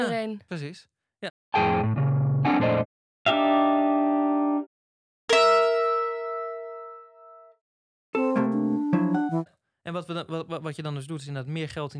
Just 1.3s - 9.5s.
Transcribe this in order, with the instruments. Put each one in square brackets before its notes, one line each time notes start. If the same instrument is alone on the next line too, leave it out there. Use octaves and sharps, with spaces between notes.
[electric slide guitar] F2 A2 C3 G#4 G5 A5
A2
A#2 C#3
A3 C4 D4 F#5 G#5
F2 A#2 A3 D4 C5 D#5
[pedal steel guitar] D4 D#4 G4 E5 F5
[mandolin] A#4 E5
[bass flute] C4 [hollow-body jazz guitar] A4
[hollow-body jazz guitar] C3 A3 A#3
[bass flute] D4
[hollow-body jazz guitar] F3 F#3 E4
F#5
[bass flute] E3